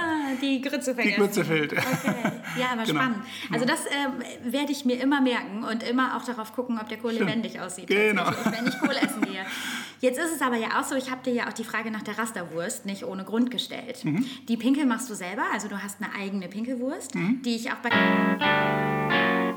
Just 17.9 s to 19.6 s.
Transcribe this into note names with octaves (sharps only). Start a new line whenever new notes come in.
F#3 G#3 C4 C#4 E4 A#4
D2 G3 D4
F#3 A#3 C#4 F4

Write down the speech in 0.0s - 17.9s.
Ah, die Grütze vergessen. Die Grütze fehlt. Okay. Ja, aber genau. spannend. Also das äh, werde ich mir immer merken und immer auch darauf gucken, ob der Kohl lebendig aussieht. Genau. Wenn ich Kohl essen gehe. Jetzt ist es aber ja auch so, ich habe dir ja auch die Frage nach der Rasterwurst nicht ohne Grund gestellt. Die Pinkel machst du selber, also du hast eine eigene Pinkelwurst, die ich auch bei